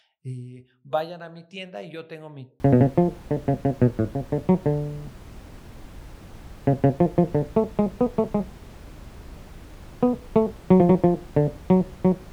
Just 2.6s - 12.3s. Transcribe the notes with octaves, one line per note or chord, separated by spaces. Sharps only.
C#3
B2
C#3
F3
D3
C#3
C#3
B2
A2
C#3
D3
F#3
D3
C#3
C#3
F3
F3
D3
A3
G#3
B3
A3
G#3
B3
A3
F#3
F3
F#3
F3
D3
F#3
F#3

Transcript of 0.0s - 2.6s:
eh, vayan a mi tienda y yo tengo mi